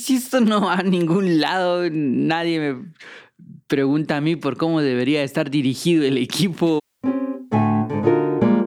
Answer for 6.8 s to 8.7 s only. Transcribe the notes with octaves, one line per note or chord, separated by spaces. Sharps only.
C4 C#4 G4
D2 A2 D3 E5 F#5 G#5
G#2 D3
D3 D#4 F4 F#4 A#4
F3 G3 G#3 A#3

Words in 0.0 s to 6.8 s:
si, esto no va a ningún lado, nadie me pregunta a mí por cómo debería estar dirigido el equipo.